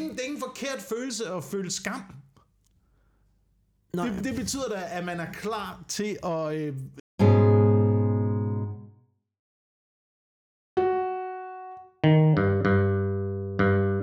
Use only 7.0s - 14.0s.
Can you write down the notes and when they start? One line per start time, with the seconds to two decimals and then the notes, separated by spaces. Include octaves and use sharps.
7.19 G#2 B2 G#3 C#4
10.77 F#4
12.04 D#3
12.37 G2
12.65 G2
13.59 G2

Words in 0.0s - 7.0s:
ikke, en- det er ikke en forkert følelse at føle skam. Nej, Det, det betyder da, at man er klar til at, øh,